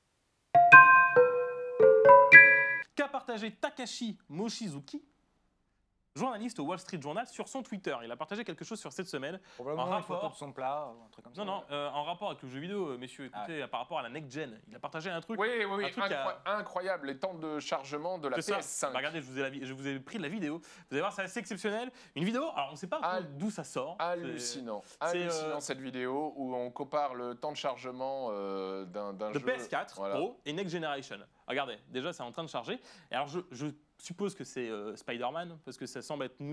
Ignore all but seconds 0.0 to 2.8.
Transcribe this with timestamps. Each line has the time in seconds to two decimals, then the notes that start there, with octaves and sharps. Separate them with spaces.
0.55 F5
0.72 C6 G6 D#7
1.16 B4
1.80 A4 C5
2.05 C#5 B5
2.32 G#6 B6 D7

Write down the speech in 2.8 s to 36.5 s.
Qu'a partagé Takashi Mochizuki, journaliste au Wall Street Journal, sur son Twitter Il a partagé quelque chose sur cette semaine. Probablement En une photo rapport- de son plat, ou un truc comme ça. Non, non, euh, en rapport avec le jeu vidéo, euh, messieurs, écoutez, par rapport à la next gen. Il a partagé un truc. Oui, oui, oui, un truc à- incroyable, les temps de chargement de la C'est ça. PS5. Bah, regardez, je vous, ai la vi- je vous ai pris la vidéo. Vous allez voir, c'est assez exceptionnel. Une vidéo, alors on ne sait pas Al- d'où ça sort. Hallucinant, c'est, hallucinant euh, cette vidéo où on compare le temps de chargement euh, d'un d'un de jeu. PS4 Voilà. Pro et Next Generation. Regardez, déjà c'est en train de charger. Et alors je, je suppose que c'est euh, Spider-Man parce que ça semble être New